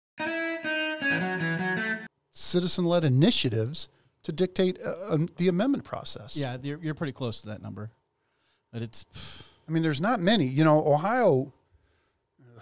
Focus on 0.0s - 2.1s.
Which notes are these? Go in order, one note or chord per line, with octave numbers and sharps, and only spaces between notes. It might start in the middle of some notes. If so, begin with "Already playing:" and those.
D#4
E4
D#4
C#4
E3
F#3
E3
F#3
A3